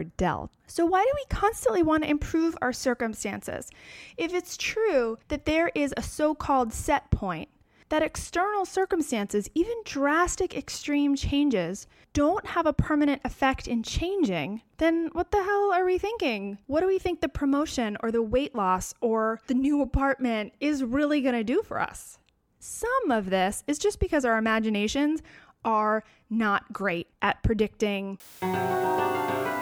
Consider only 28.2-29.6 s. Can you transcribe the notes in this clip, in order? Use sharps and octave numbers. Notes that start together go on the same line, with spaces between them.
F#3
C3
F#4
D#4
D4
F5
C3
B4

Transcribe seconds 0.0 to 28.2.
dealt. So, why do we constantly want to improve our circumstances? If it's true that there is a so called set point, that external circumstances, even drastic extreme changes, don't have a permanent effect in changing, then what the hell are we thinking? What do we think the promotion or the weight loss or the new apartment is really going to do for us? Some of this is just because our imaginations are not great at predicting